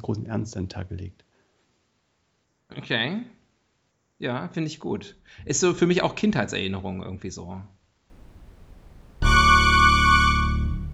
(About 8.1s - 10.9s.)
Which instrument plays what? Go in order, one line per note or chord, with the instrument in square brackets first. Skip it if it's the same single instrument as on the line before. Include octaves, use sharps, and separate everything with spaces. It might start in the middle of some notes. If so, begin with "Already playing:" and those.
[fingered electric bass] D1 [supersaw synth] C#6 D6 F#6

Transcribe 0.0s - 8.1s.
großen Ernst an den Tag gelegt. Okay. Ja, finde ich gut. Ist so für mich auch Kindheitserinnerung irgendwie so.